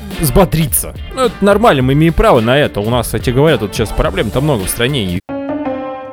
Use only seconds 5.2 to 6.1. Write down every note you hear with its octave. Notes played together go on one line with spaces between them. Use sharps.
C#4
D4
C4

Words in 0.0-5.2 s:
взбодриться. Ну, это нормально, мы имеем право на это. У нас, кстати говоря, тут сейчас проблем-то много в стране и